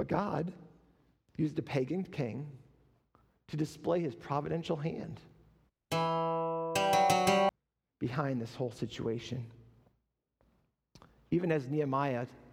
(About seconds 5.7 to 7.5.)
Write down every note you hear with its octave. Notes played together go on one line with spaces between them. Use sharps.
E3
G3
F#3
F#3
G3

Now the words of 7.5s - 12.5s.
behind this whole situation. Even as Nehemiah